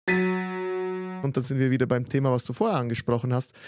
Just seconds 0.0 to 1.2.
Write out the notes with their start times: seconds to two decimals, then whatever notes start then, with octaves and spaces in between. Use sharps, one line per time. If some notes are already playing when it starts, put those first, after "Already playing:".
0.08 F#3 A6 B6 D#7